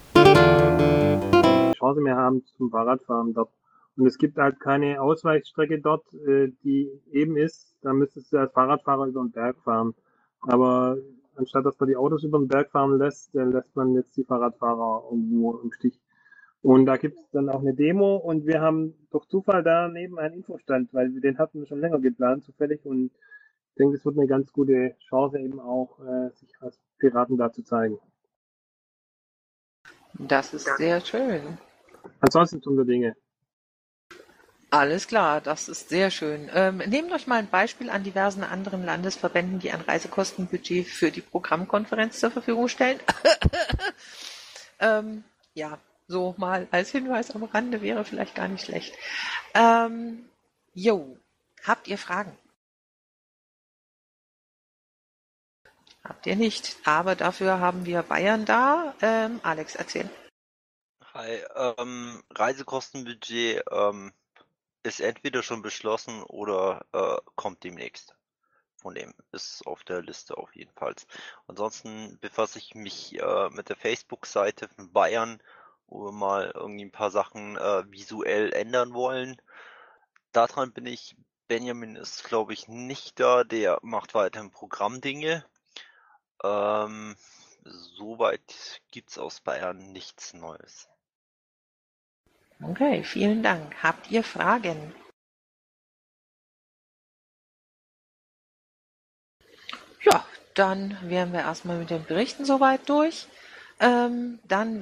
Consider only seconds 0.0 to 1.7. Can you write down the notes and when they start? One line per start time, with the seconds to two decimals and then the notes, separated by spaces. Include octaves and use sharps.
0.15 D3 F4
0.25 G4
0.35 E2 D4 F4
0.59 E2
0.79 D3
1.01 G2
1.22 G2
1.33 F4
1.43 B2 C4 E4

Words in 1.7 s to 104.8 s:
Chance mehr haben zum Fahrradfahren dort. Und es gibt halt keine Ausweichstrecke dort, äh, die eben ist. Da müsstest du als Fahrradfahrer über den Berg fahren. Aber anstatt dass man die Autos über den Berg fahren lässt, äh, lässt man jetzt die Fahrradfahrer irgendwo im Stich. Und da gibt es dann auch eine Demo und wir haben durch Zufall daneben einen Infostand, weil wir den hatten wir schon länger geplant, zufällig. Und ich denke, es wird eine ganz gute Chance eben auch, äh, sich als Piraten da zu zeigen. Das ist sehr schön. Ansonsten tun wir Dinge. Alles klar, das ist sehr schön. Ähm, nehmt euch mal ein Beispiel an diversen anderen Landesverbänden, die ein Reisekostenbudget für die Programmkonferenz zur Verfügung stellen. ähm, ja, so mal als Hinweis am Rande wäre vielleicht gar nicht schlecht. Ähm, jo, habt ihr Fragen? Habt ihr nicht, aber dafür haben wir Bayern da. Ähm, Alex, erzähl. Hi, ähm, Reisekostenbudget ähm, ist entweder schon beschlossen oder äh, kommt demnächst. Von dem ist auf der Liste auf jeden Fall. Ansonsten befasse ich mich äh, mit der Facebook-Seite von Bayern, wo wir mal irgendwie ein paar Sachen äh, visuell ändern wollen. Daran bin ich, Benjamin ist glaube ich nicht da, der macht weiterhin Programmdinge. Ähm, soweit gibt's aus Bayern nichts Neues. Okay, vielen Dank. Habt ihr Fragen? Ja, dann wären wir erstmal mit den Berichten soweit durch. Ähm, dann